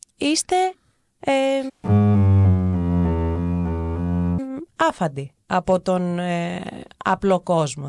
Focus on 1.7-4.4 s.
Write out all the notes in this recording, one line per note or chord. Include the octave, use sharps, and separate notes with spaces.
G#2
G2
F#2
F2
E2
F2
E2
F2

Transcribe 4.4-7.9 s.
άφαντη από τον ε, απλό κόσμο.